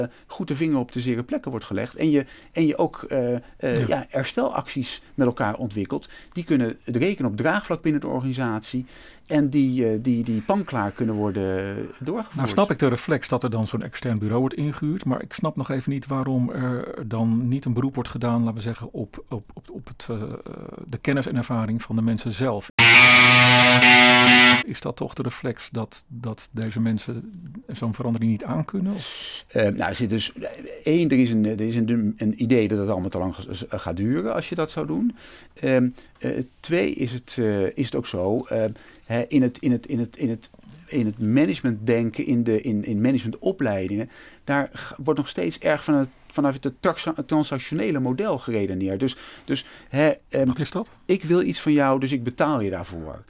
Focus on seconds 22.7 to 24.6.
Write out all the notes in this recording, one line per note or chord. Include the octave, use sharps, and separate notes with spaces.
A#2
B2
B2
B2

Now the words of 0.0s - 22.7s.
goed de vinger op de zere plekken wordt gelegd. En je, en je ook ja. ja herstelacties met elkaar ontwikkeld. Die kunnen rekenen op draagvlak binnen de organisatie. En die, uh, die, die panklaar kunnen worden doorgevoerd. Nou snap ik de reflex dat er dan zo'n extern bureau wordt ingehuurd. Maar ik snap nog even niet waarom er dan niet een beroep wordt gedaan, laten we zeggen, op, op, op, op het, uh, de kennis en ervaring van de mensen zelf.